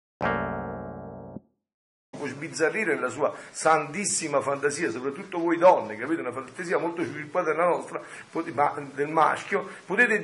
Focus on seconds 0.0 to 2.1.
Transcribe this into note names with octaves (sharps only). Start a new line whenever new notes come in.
C2 F#2 A3 A#3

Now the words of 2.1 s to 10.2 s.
può sbizzarrire nella sua santissima fantasia, soprattutto voi donne che avete una fantasia molto sviluppata della nostra, del maschio, potete